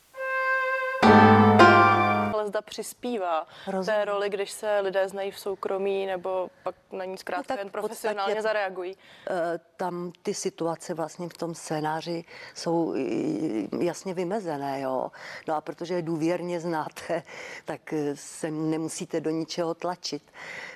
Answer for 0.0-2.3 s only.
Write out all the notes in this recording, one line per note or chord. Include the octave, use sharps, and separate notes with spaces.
C5
G#2 A3 B3 G4 A4
F4 G4 C5 D6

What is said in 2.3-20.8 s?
ale zda přispívá Rozumím. té roli, když se lidé znají v soukromí nebo pak na ní zkrátka no, jen profesionálně podstatě, zareagují. Eh, tam ty situace vlastně v tom scénáři jsou jasně vymezené, jo. No a protože je důvěrně znáte, tak eh, se nemusíte do ničeho tlačit.